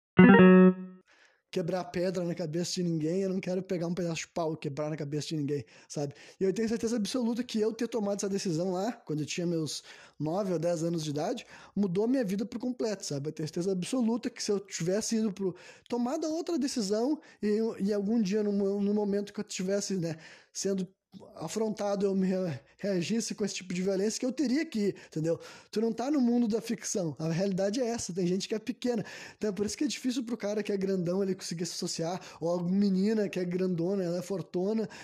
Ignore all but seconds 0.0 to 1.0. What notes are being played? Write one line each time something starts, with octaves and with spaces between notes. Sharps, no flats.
F#3
B3
G3
A#4
F#3